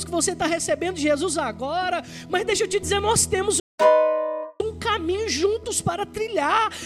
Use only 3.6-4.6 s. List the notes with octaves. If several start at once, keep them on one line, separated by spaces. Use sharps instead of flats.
D#4 B4 D5 C6